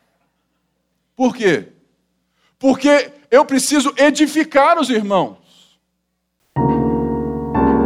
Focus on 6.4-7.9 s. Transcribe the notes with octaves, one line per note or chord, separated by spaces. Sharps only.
D2 C#3 E3 A#3 A#5
C#2 C#3 G3 A#3 A5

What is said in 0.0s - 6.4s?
Por quê? Porque eu preciso edificar os irmãos.